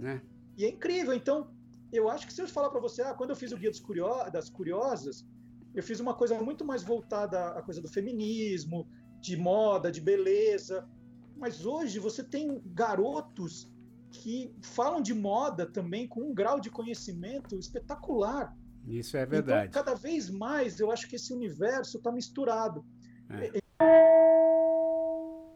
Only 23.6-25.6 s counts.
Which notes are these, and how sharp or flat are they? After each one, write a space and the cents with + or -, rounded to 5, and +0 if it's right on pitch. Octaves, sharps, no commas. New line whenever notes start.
E4 -40 E5 -25 A#5 +0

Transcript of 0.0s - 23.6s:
né? E é incrível. Então, eu acho que se eu falar para você, ah, quando eu fiz o Guia Curio- das Curiosas, eu fiz uma coisa muito mais voltada à coisa do feminismo, de moda, de beleza. Mas hoje você tem garotos que falam de moda também com um grau de conhecimento espetacular. Isso é verdade. Então, cada vez mais eu acho que esse universo está misturado. É.